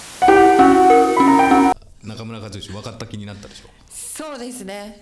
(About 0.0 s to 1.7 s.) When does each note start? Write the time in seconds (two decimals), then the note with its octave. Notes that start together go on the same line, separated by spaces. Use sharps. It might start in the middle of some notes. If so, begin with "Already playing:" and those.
0.22 F#5
0.28 E4 G4 G5
0.59 C#4 F#4 F#5
0.90 A#4
1.17 C#4 B5
1.28 A#5
1.39 G5
1.51 C#4 F#4 F#5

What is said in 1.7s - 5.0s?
中村和義分かった気になったでしょそうですね。